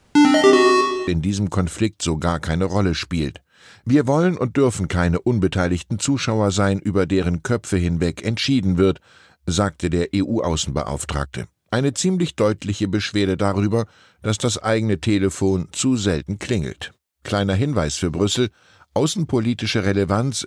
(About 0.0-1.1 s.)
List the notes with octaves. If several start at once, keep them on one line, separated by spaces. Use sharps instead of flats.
D4
C4
D#5
G4
F#4